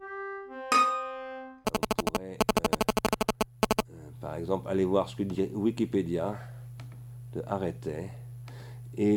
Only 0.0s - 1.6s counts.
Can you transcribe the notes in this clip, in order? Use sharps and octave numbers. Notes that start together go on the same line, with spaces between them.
G4
C4
D#6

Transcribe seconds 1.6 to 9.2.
on pourrait, par exemple, aller voir ce que dit Wikipédia de arrêter. Et